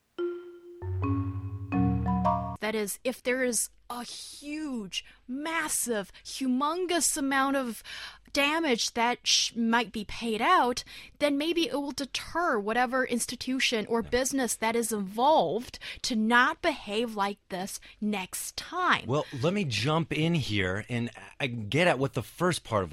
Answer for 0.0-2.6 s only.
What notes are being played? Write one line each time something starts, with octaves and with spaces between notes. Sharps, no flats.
F4
F#2
G#2 C#4
D#2 A#2 F#3 C#4
F#3 B5
D#5 F5 A#5 B5 C#6 D6